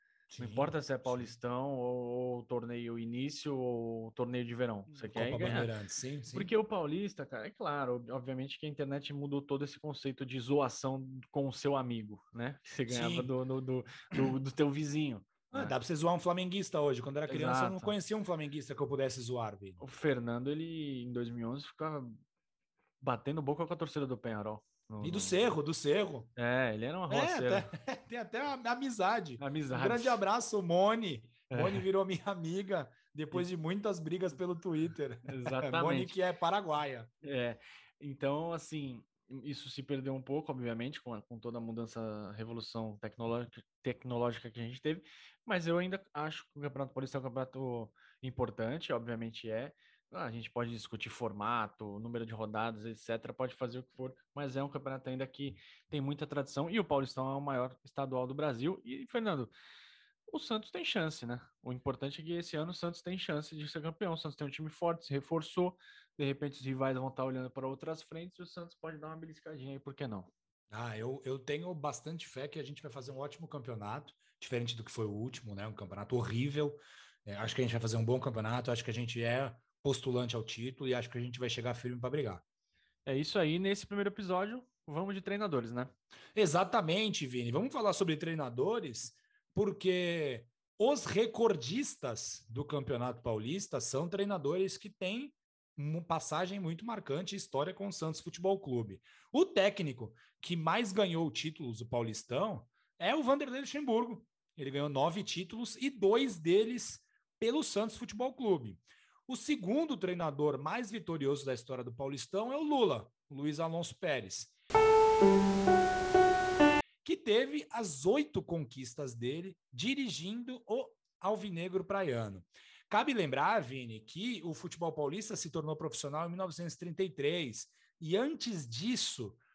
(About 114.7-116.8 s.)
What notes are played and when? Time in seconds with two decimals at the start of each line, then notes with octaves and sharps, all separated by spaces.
114.75 A4
115.21 G3
115.67 F#4
116.14 F#4
116.60 D4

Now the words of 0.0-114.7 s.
Sim, não importa se é Paulistão ou, ou, torneio início ou torneio de verão. Você Copa quer ganhar. Sim, sim. Porque o Paulista, cara, é claro, obviamente que a internet mudou todo esse conceito de zoação com o seu amigo, né? Que você ganhava do, do, do, do, do teu vizinho. Ah, né? Dá pra você zoar um flamenguista hoje. Quando era criança, Exato. eu não conhecia um flamenguista que eu pudesse zoar. O Fernando, ele, em 2011, ficava batendo boca com a torcida do Penharol. No, e do Cerro, do Cerro. É, ele era uma roceira. É, tem até uma amizade. Amizade. Um grande abraço, Mone. É. Mone virou minha amiga depois de muitas brigas pelo Twitter. Exatamente. Mone que é paraguaia. É. Então, assim, isso se perdeu um pouco, obviamente, com, a, com toda a mudança, revolução tecnológica, tecnológica que a gente teve, mas eu ainda acho que o Campeonato Paulista é um campeonato importante, obviamente é. Ah, a gente pode discutir formato, número de rodadas, etc. Pode fazer o que for, mas é um campeonato ainda que tem muita tradição e o Paulistão é o maior estadual do Brasil. E, Fernando, o Santos tem chance, né? O importante é que esse ano o Santos tem chance de ser campeão. O Santos tem um time forte, se reforçou. De repente os rivais vão estar olhando para outras frentes e o Santos pode dar uma beliscadinha aí, por que não? Ah, eu, eu tenho bastante fé que a gente vai fazer um ótimo campeonato, diferente do que foi o último, né? Um campeonato horrível. É, acho que a gente vai fazer um bom campeonato, acho que a gente é postulante ao título e acho que a gente vai chegar firme para brigar. É isso aí. Nesse primeiro episódio, vamos de treinadores, né? Exatamente, Vini. Vamos falar sobre treinadores, porque os recordistas do Campeonato Paulista são treinadores que têm uma passagem muito marcante história com o Santos Futebol Clube. O técnico que mais ganhou títulos do Paulistão é o Vanderlei Luxemburgo. Ele ganhou nove títulos e dois deles pelo Santos Futebol Clube. O segundo treinador mais vitorioso da história do Paulistão é o Lula, Luiz Alonso Pérez,